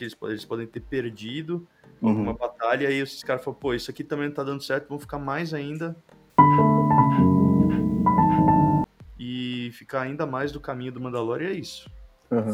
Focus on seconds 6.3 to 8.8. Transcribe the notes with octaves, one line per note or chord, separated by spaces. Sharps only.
D3 B5
A3
A3
A5
C#3 B5
F#2
G#3
B1
A3
B1
B5
G#1 A5
G#1
A5
D3